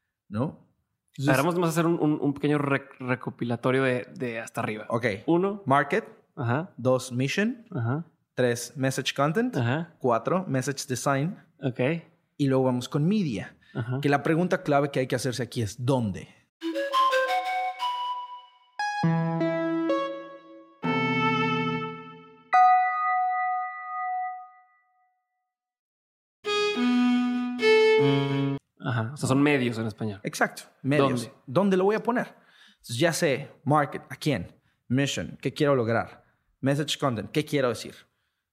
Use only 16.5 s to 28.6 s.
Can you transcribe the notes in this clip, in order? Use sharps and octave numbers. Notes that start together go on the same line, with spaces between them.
E4
C#5
C6
C5
F#5
F#5
B5
G#5
E3
E4
C#5
E2 C3 A4
F#5 D#6 B6
G#4
B3
A4
C#3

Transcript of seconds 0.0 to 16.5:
¿no? Ahora vamos a hacer un, pequeño recopilatorio de, hasta arriba. Ok. Uno. Market. Ajá. Dos, mission. Ajá. Tres, message content. Ajá. Cuatro, message design. Ok. Y luego vamos con media. Que la pregunta clave que hay que hacerse aquí es ¿dónde?